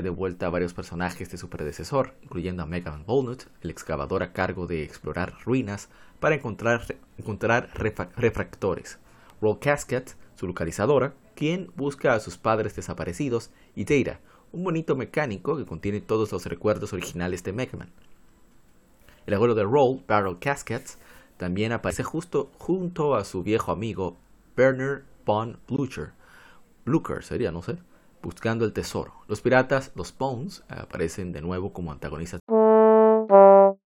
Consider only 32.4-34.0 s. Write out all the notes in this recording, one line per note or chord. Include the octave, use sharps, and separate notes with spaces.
A3
G3